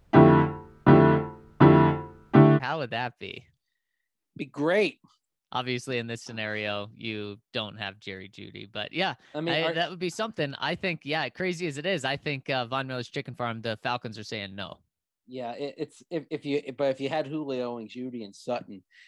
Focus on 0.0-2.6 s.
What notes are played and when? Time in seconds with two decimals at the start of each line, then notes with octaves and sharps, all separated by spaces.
0.13 F2 D3 A3 E4 G4
0.86 F2 D3 A3 E4 G4
1.60 F2 D3 A3 E4 G4
2.34 D3 A3 E4 G4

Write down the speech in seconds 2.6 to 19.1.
How would that be? Be great. Obviously, in this scenario, you don't have Jerry Jeudy, but yeah, I mean, I- are- that would be something. I think, yeah, crazy as it is, I think uh, Von Miller's Chicken Farm, the Falcons are saying no. Yeah, it, it's if, if you but if you had Julio and Jeudy and Sutton